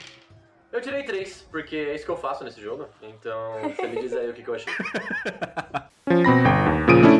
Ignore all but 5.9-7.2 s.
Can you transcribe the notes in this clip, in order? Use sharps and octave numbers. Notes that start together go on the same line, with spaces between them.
F3 C#4
B2 C4 B5 A#6
G1 G5
D#2
A#2 C#3 F3 D#6 D7 D#7
A3 C#4 D4 E4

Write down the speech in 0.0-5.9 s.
Eu tirei três, porque é isso que eu faço nesse jogo. Então, você me diz aí o que, que eu achei.